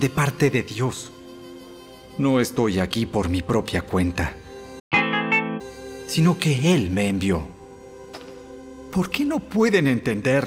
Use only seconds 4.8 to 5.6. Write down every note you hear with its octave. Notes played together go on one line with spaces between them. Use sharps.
E3 A3 C4 G#4
G#4
A4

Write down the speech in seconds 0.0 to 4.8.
de parte de Dios. No estoy aquí por mi propia cuenta,